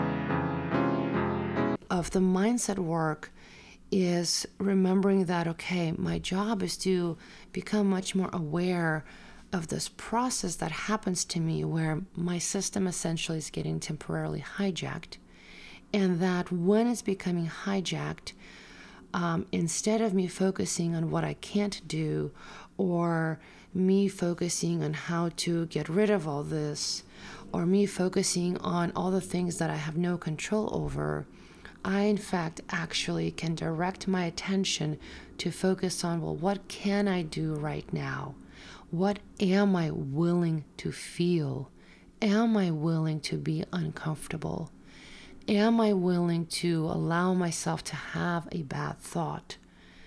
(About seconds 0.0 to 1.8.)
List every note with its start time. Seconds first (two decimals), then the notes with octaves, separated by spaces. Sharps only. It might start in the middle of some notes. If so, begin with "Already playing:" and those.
Already playing: E2 C#3 E3 G#3
0.28 F2 C#3 E3
0.71 C3 E3 G#3 C#4 F4
1.14 F2 C3 F3 G#3
1.56 B2 G#3 C#4 E4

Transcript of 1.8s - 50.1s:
of the mindset work is remembering that, okay, my job is to become much more aware of this process that happens to me where my system essentially is getting temporarily hijacked and that when it's becoming hijacked, um, instead of me focusing on what I can't do or me focusing on how to get rid of all this or me focusing on all the things that I have no control over, I in fact actually can direct my attention to focus on well, what can I do right now? What am I willing to feel? Am I willing to be uncomfortable? Am I willing to allow myself to have a bad thought?